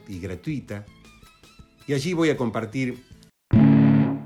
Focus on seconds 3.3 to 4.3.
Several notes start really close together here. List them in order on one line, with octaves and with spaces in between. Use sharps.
A2 A3 D3 C#4